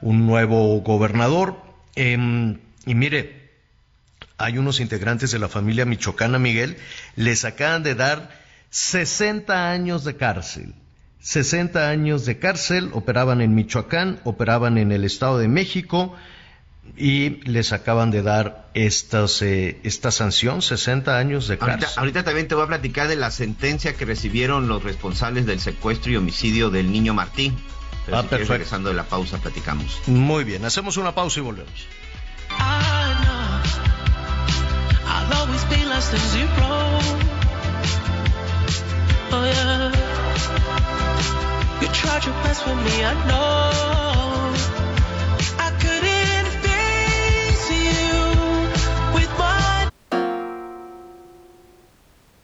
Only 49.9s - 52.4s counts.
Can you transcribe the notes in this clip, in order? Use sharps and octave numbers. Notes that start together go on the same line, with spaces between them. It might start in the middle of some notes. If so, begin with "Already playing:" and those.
F#3 A#3 C4 F4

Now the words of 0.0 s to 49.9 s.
un nuevo gobernador. Em, y mire, hay unos integrantes de la familia michoacana Miguel, les acaban de dar 60 años de cárcel. 60 años de cárcel, operaban en Michoacán, operaban en el Estado de México y les acaban de dar estas, eh, esta sanción, 60 años de cárcel. Ahorita, también te voy a platicar de la sentencia que recibieron los responsables del secuestro y homicidio del niño Martín. ah, perfecto. regresando de la pausa, platicamos. Muy bien, hacemos una pausa y volvemos. I'll always be less than zero. Oh yeah. You tried your best for me, I know. I couldn't face you with my